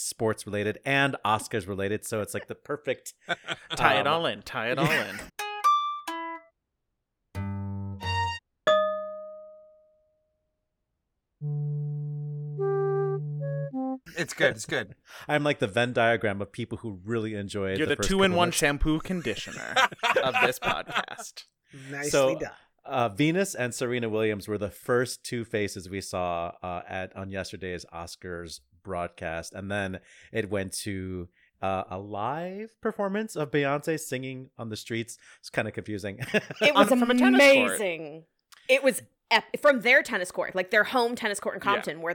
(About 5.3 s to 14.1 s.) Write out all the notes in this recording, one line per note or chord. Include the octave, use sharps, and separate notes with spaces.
G#4
D6
E4
G2
F#2 A#5
D#5 D#6
D3
G4
C#5
C4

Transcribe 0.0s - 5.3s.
sports related and Oscars related. So it's like the perfect tie it um, all in. Tie it all in.